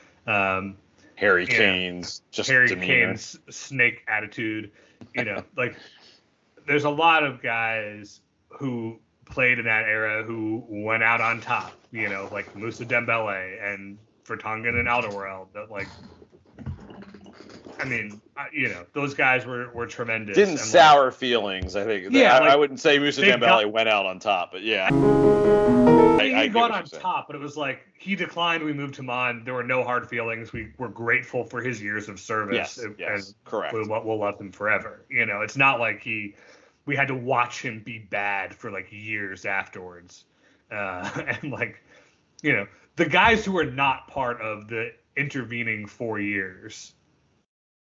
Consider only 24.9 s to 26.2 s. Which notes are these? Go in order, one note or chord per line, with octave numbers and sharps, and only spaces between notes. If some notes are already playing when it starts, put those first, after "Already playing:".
Already playing: C#3 E3
G#3
G#3
G#3
B2
E3 A#4
A4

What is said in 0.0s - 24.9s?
um, Harry Yeah. Kane's just Harry demeanor. Kane's snake attitude. You know, like there's a lot of guys who played in that era who went out on top. You know, like Mousa Dembele and Vertonghen and Alderweireld. That like, I mean, you know, those guys were were tremendous. Didn't and, like, sour feelings. I think. Yeah, I, like, I wouldn't say Mousa Dembele went out on top, but yeah, I,